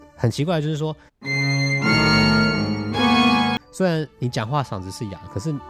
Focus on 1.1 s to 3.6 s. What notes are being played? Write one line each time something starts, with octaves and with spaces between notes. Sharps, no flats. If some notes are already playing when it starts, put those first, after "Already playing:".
C#3 C7
B1 A2 D#3 F6 C#7
G#2
D#2 G#2 A#3 B3 G#5 C#6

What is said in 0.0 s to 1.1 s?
很奇怪，就是说，